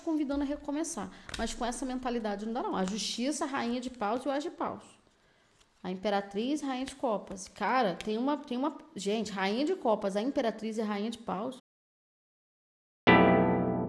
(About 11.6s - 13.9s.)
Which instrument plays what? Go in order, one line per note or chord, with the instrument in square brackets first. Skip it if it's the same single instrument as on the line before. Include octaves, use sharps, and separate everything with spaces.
[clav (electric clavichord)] B1 F2 A3 B3 E4 G4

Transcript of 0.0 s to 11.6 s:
convidando a recomeçar, mas com essa mentalidade não dá não. A justiça, rainha de paus e o as de paus. A imperatriz, rainha de copas. Cara, tem uma, tem uma, gente, rainha de copas, a imperatriz e a rainha de paus,